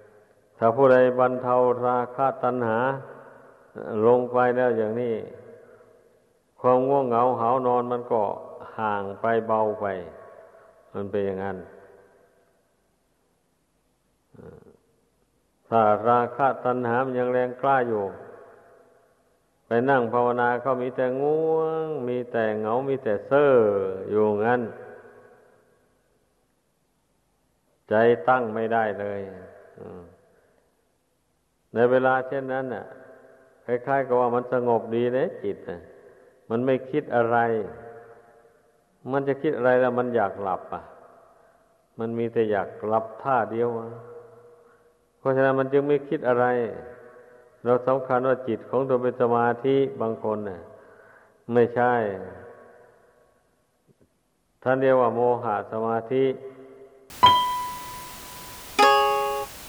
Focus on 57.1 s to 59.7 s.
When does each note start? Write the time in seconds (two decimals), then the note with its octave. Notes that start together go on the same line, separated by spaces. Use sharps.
57.23 B5 G7
58.79 G#4 C#5